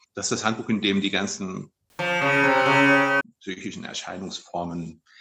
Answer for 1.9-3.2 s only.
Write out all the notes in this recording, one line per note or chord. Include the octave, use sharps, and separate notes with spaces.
F3
C#3
C3
C#3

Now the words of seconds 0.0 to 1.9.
Das ist das Handbuch, in dem die ganzen